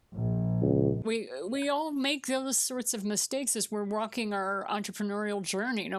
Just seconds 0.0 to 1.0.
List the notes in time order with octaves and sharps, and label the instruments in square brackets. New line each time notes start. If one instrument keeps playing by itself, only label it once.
[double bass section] A#1
[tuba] C#2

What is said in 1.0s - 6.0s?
We we all make those sorts of mistakes as we're walking our entrepreneurial journey no